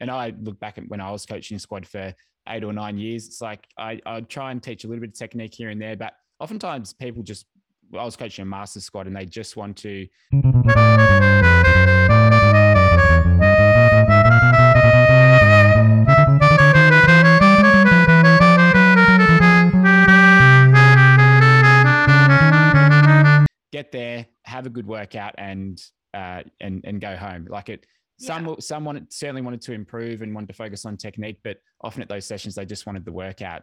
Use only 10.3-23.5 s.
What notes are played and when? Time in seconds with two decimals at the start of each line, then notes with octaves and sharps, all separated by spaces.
10.33 C#3
10.44 C3
10.54 B2
10.65 A#2 C#5
10.75 A2 D5
10.98 C#5
11.09 G2
11.20 C5
11.41 F2 B4
11.64 F2 C5
11.75 F#2
11.86 C5
12.09 A2 D5
12.31 D5
12.42 G#2
12.53 D#5
12.75 F#2 D5
12.91 F2
12.97 C#5
13.04 F2
13.09 E2
13.25 F2
13.41 G2 D#5
13.58 G#2
13.75 A#2
13.92 A2
14.08 G#2 E5
14.24 A#2 E5
14.30 F5
14.42 B2
14.52 E5
14.58 B2
14.75 B2 D#5
14.83 A#2
14.93 B2
15.09 C3
15.41 G#2
15.75 A2
16.07 C#3 E5
16.17 D3
16.27 C#3
16.41 D3 D5
16.50 D#3
16.58 D3 C#5
16.74 D#3 C5
16.91 B4
17.03 D#3
17.07 E3 C5
17.24 C#5
17.41 G3 D5
17.58 G#3 C#5
17.74 G3
17.85 B4
17.91 F3
18.07 E3 B4
18.24 C#5
18.40 F3 D5
18.57 C5
18.74 F#3 B4
18.96 A#4
19.08 F#3
19.19 A4
19.29 E3
19.40 F3 G#4
19.73 F#3
19.84 G4
20.07 F#3 G4
20.40 C3
20.74 G#4
20.96 G4
21.18 G#4
21.41 A4
21.63 G#4
21.85 D4
22.07 C#3 D4
22.29 C#4
22.40 D#3
22.51 D4
22.74 D3 C#4
22.90 D4
23.02 D4
23.06 D#4
23.23 D4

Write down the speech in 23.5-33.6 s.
get there, have a good workout, and uh, and and go home. Like it, some yeah. some wanted, certainly wanted to improve and wanted to focus on technique, but often at those sessions they just wanted the workout.